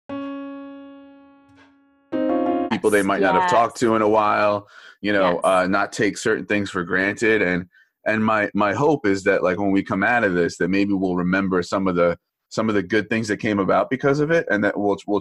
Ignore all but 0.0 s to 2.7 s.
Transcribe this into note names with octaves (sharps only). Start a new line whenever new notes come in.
C#4
C4 D#4
C#4 F4
C#4 F4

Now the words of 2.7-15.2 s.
people they might yes. not have talked to in a while you know yes. uh, not take certain things for granted and and my my hope is that like when we come out of this that maybe we'll remember some of the some of the good things that came about because of it and that we'll we'll